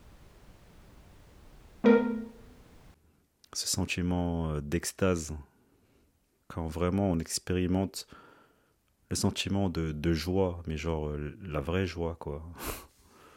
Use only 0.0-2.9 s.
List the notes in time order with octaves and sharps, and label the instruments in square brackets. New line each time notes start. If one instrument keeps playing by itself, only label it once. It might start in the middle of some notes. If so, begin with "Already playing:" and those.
[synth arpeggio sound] A3 B3 A#4